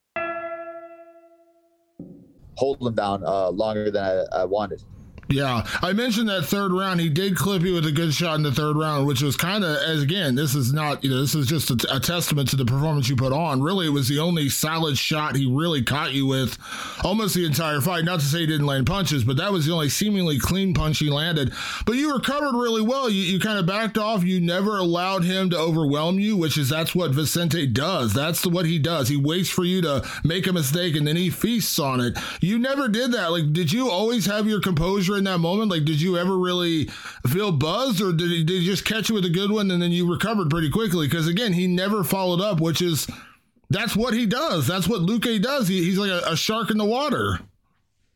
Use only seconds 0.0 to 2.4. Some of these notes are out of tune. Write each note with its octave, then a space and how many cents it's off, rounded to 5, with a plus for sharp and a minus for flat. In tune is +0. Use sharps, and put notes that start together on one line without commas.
E4 +45 E5 +15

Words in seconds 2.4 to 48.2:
hold him down uh, longer than I, I wanted. Yeah, I mentioned that third round. He did clip you with a good shot in the third round, which was kind of, as again, this is not, you know, this is just a, testament to the performance you put on. Really, it was the only solid shot he really caught you with almost the entire fight. Not to say he didn't land punches, but that was the only seemingly clean punch he landed. But you recovered really well. You, you kind of backed off. You never allowed him to overwhelm you, which is that's what Vicente does. That's what he does. He waits for you to make a mistake and then he feasts on it. You never did that. Like, did you always have your composure? In that moment? Like, did you ever really feel buzzed, or did he, did he just catch you with a good one and then you recovered pretty quickly? Because again, he never followed up, which is that's what he does. That's what Luque does. He, he's like a, a, shark in the water.